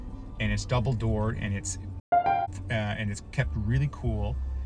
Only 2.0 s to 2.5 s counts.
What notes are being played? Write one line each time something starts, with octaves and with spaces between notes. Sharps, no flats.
F5
G5